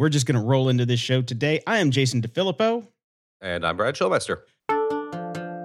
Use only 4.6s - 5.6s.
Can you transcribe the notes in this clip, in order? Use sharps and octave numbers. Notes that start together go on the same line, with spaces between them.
D4 A4
D4
F3
F3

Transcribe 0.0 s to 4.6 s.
We're just going to roll into this show today. I am Jason DeFillippo. And I'm Brian Schulmeister.